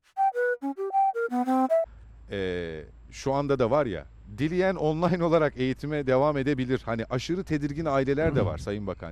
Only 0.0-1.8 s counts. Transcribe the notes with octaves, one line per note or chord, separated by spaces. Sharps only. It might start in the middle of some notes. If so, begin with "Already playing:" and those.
G5
B4
C#4
G4
G5
A#4
B3
C4
E5